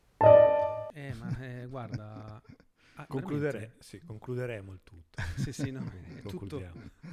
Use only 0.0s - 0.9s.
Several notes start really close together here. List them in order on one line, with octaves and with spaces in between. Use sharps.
A5 D#5 D5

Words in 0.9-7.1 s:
Eh, eh ma eh, guarda, ah, Concludere, sì, concluderemo il tutto. sì, sì, no, tutto,